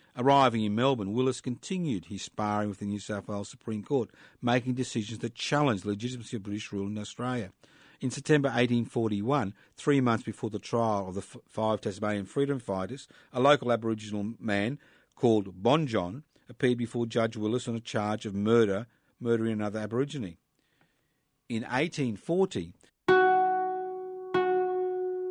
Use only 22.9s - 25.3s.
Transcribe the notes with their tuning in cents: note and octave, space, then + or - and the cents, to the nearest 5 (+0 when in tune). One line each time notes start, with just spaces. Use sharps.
F#4 +10
F#4 -10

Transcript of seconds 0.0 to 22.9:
Arriving in Melbourne, Willis continued his sparring with the New South Wales Supreme Court, making decisions that challenged the legitimacy of British rule in Australia. In September 1841, three months before the trial of the five Tasmanian freedom fighters, a local Aboriginal man called Bonjon appeared before Judge Willis on a charge of murder, murdering another Aborigine. In 1840,